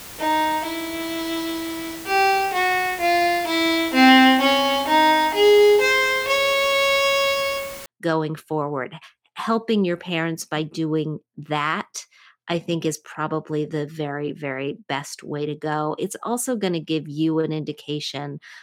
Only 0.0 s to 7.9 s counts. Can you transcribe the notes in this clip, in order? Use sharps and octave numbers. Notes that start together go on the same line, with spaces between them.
D#4
E4
G4
F#4
F4
E4
C4
C#4
D#4
G#4
C5
C#5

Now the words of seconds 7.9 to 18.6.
going forward. Helping your parents by doing that I think is probably the very, very best way to go. It's also going to give you an indication